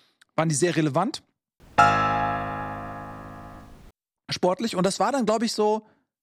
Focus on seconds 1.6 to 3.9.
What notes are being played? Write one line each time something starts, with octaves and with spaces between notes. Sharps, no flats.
G#1 F5 G#5 E6 F6